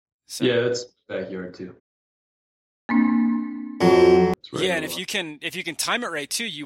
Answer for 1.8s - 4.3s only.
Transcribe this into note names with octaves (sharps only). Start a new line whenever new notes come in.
A#3 C4 D4
F2 F#3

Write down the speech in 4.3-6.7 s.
It's right yeah, and if you can if you can time it right too, you